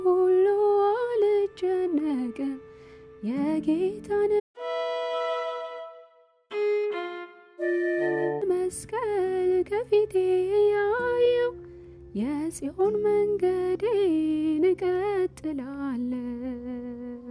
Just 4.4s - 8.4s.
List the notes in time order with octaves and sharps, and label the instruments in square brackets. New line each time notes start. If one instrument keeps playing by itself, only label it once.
[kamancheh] B4 E5
[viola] G#4
F4
[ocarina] F4 [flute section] D5 D#5
[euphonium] D3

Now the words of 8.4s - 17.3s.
መስቀል ከፊቴ ያየው የጽዮን መንገዴን እቀጥላለሁ።